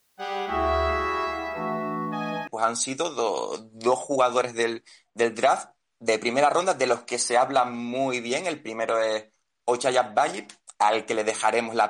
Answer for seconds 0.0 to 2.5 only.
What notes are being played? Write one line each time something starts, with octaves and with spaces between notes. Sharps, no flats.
G3 G4 G#4 F#5
D2 G3 E4 F#4 G#4 E5
F5
E3 A3 D4 F#4
D#5 G#5